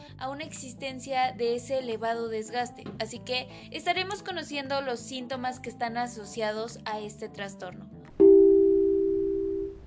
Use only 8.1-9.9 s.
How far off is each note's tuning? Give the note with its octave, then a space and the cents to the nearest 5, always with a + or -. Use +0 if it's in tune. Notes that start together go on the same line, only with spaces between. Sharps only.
E4 +0 G4 +0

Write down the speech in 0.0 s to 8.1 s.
a una existencia de ese elevado desgaste. Así que estaremos conociendo los síntomas que están asociados a este trastorno.